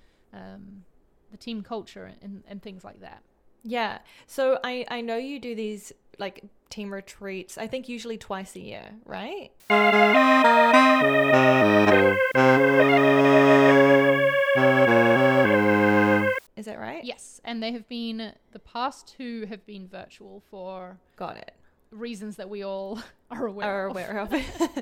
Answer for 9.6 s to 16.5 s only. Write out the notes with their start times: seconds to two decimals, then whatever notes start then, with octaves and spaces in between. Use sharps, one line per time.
9.70 G#3 F5
9.92 G#3
10.14 C4 D#5
10.44 A#3
10.73 C4
11.02 C#3
11.32 C3
11.62 G#2
11.86 G#2
11.91 G2 C5
12.35 C3 C5
12.57 C#3
12.80 D#5
12.89 F5
12.97 D#5
13.24 D#5
13.68 C#5
14.56 C3
14.87 A#2
15.16 C3
15.45 G#2 C5